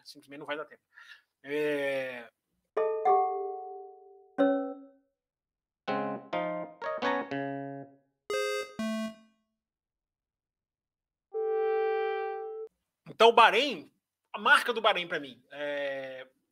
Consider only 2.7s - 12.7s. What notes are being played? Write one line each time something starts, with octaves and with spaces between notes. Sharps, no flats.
G#4 A4 D#5 A5
G4 G#4 F#5
C#4 B4 C#5 E6
C#3 G#3 C4 F#5
F3 D#4 F4
A#4 C#5 D#5
B3 C#4 B4 C#5 A5 A#5
C#3
G#4 C5
A3
G4 A4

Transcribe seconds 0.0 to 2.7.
Simplesmente não vai dar tempo. É,